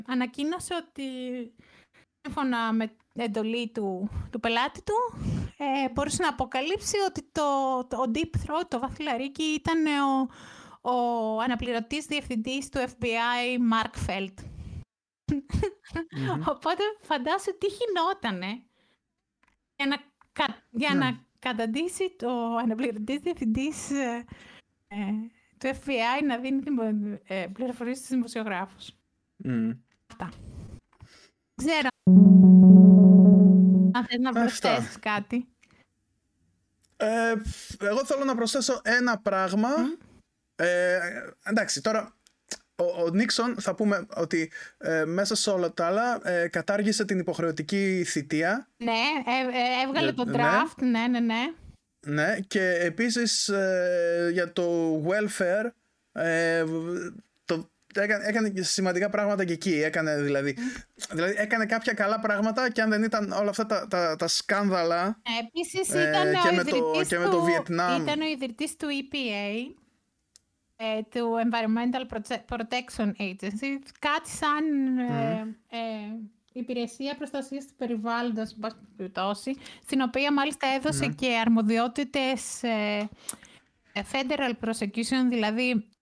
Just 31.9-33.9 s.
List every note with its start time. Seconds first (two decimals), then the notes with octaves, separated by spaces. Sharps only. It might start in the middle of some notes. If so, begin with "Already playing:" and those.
32.07 F#3
32.16 G#3
32.25 F#3
32.43 F#3
32.63 F#3
32.70 G#3
32.76 F#3
32.84 G#3
32.90 F#3
32.98 G#3
33.04 F#3
33.12 G#3
33.19 F#3
33.25 G#3
33.33 F#3
33.39 G#3
33.46 F#3
33.74 F#3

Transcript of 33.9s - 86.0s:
αν θες να προσθέσεις κάτι. Ε, εγώ θέλω να προσθέσω ένα πράγμα. Ε, εντάξει, τώρα ο, ο Νίξον θα πούμε ότι ε, μέσα σε όλα τα άλλα ε, κατάργησε την υποχρεωτική θητεία. Ναι, έβγαλε το ναι. draft, ναι, ναι, ναι. Ναι, και επίσης για το welfare έκανε, έκανε σημαντικά πράγματα και εκεί. Έκανε, δηλαδή, δηλαδή, έκανε κάποια καλά πράγματα και αν δεν ήταν όλα αυτά τα, τα, τα σκάνδαλα. Ε, Επίσης ήταν ε, και, με το, και με το Βιετνάμ. Ήταν ο ιδρυτής του EPA, ε, του Environmental Protection Agency. Κάτι σαν ε, ε, υπηρεσία προστασίας του περιβάλλοντος, στην οποία μάλιστα έδωσε και αρμοδιότητες federal prosecution, δηλαδή